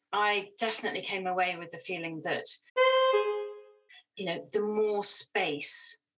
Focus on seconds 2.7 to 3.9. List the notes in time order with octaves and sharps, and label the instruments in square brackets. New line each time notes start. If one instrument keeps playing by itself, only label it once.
[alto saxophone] C5
G#4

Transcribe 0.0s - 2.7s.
i definitely came away with the feeling that